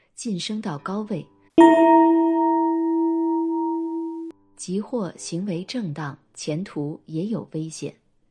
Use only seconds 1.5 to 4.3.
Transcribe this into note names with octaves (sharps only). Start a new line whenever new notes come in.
E4 A#5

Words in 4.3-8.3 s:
即或行为正当，前途也有危险。